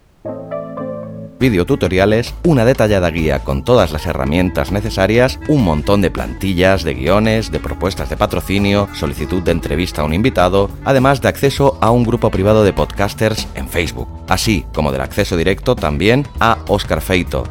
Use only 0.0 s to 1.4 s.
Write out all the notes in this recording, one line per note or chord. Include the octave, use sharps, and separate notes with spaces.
A2 E3 A3 C4 C#5 D#5
D5 E5
A2 E3 A3 C4 C5 D5
C#5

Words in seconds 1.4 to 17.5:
videotutoriales, una detallada guía con todas las herramientas necesarias, un montón de plantillas, de guiones, de propuestas de patrocinio, solicitud de entrevista a un invitado, además de acceso a un grupo privado de podcasters en Facebook, así como del acceso directo también a Oscar Feito